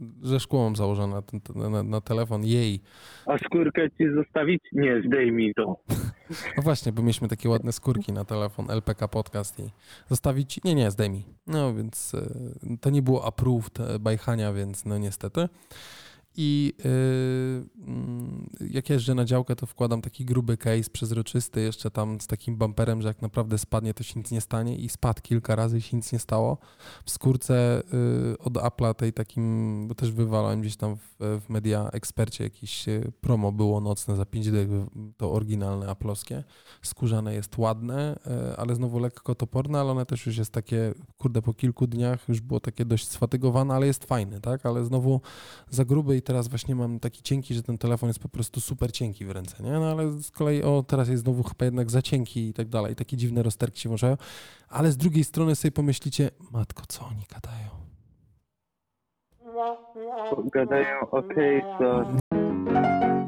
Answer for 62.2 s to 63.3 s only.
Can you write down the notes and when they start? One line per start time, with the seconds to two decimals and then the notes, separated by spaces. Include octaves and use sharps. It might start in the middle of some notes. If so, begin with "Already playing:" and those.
62.31 E3 G#3
62.49 F#2
62.66 C#3 F#3 A#3
62.75 F#5
62.84 F#2 F5
63.01 C#3 F#3 A#3 F#5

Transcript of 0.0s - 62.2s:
że szkło mam założone na, na, na telefon jej. A skórkę ci zostawić? Nie, zdejmij to. No właśnie, bo mieliśmy takie ładne skórki na telefon LPK Podcast i zostawić... Nie, nie, zdejmij. No więc e, to nie było approved e, by Hania, więc no niestety. I yy, jak jeżdżę na działkę, to wkładam taki gruby case przezroczysty, jeszcze tam z takim bumperem, że jak naprawdę spadnie, to się nic nie stanie. I spadł kilka razy i się nic nie stało. W skórce yy, od Apple'a tej takim, bo też wywalałem gdzieś tam w, w Media Ekspercie jakieś y, promo było nocne za 5 dych, to oryginalne aploskie. Skórzane jest ładne, yy, ale znowu lekko toporne, ale one też już jest takie, kurde, po kilku dniach już było takie dość sfatygowane, ale jest fajny, tak? Ale znowu za gruby i teraz właśnie mam taki cienki, że ten telefon jest po prostu super cienki w ręce, nie? No ale z kolei, o, teraz jest znowu chyba jednak za cienki i tak dalej, takie dziwne rozterki się włączają, ale z drugiej strony sobie pomyślicie, matko, co oni gadają? Gadają o case'ach.